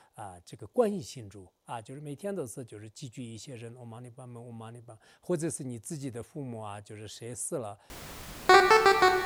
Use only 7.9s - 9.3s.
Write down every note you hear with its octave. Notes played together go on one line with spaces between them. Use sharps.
F#4
G4
A4
G4
F#4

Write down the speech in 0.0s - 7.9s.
啊这个观音心咒。啊，就是每天都是，就是集聚一些人，我忙你帮忙，我忙你帮，或者是你自己的父母啊，就是谁死了。